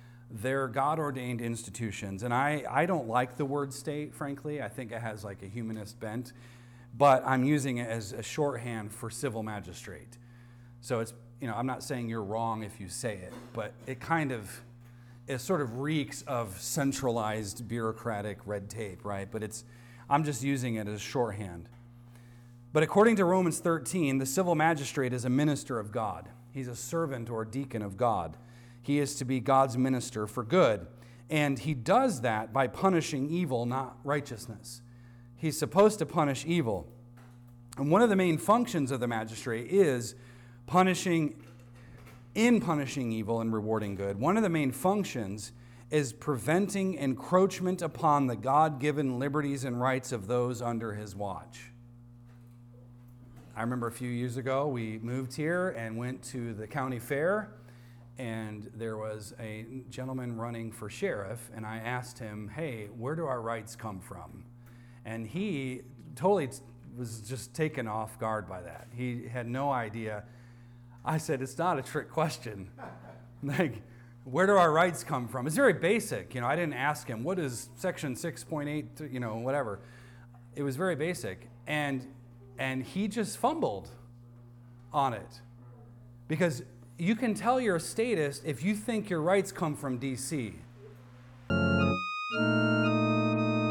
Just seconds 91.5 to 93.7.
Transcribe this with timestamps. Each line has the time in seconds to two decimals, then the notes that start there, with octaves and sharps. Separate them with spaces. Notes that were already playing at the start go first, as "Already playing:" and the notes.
Already playing: F#2 C#3 F3 A3 C#4 F6
91.79 D#6
92.32 A#2 A3 D#4 F6
92.84 D#6
93.37 D#6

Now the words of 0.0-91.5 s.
They're God ordained institutions. And I, I don't like the word state, frankly. I think it has like a humanist bent, but I'm using it as a shorthand for civil magistrate. So it's, you know, I'm not saying you're wrong if you say it, but it kind of, it sort of reeks of centralized bureaucratic red tape, right? But it's, I'm just using it as shorthand. But according to Romans 13, the civil magistrate is a minister of God. He's a servant or deacon of God. He is to be God's minister for good. And he does that by punishing evil, not righteousness. He's supposed to punish evil. And one of the main functions of the magistrate is punishing, in punishing evil and rewarding good. One of the main functions is preventing encroachment upon the God given liberties and rights of those under his watch. I remember a few years ago, we moved here and went to the county fair and there was a gentleman running for sheriff, and I asked him, Hey, where do our rights come from? And he totally was just taken off guard by that. He had no idea. I said, It's not a trick question. like, where do our rights come from? It's very basic. You know, I didn't ask him, What is section 6.8, you know, whatever. It was very basic. And, and he just fumbled on it. Because you can tell you're a statist if you think your rights come from DC.